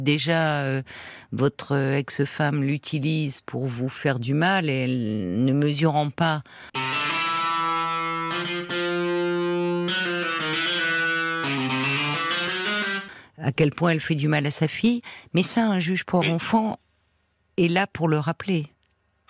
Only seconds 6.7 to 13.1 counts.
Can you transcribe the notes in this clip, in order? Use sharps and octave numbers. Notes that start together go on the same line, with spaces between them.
C3
D3
E3
F3
F3
F3
F#3
F3
E3
D#3
E3
F3
E3
C#3
C3
C3
C#3
D3
E3
F3
F#3
G#3
G3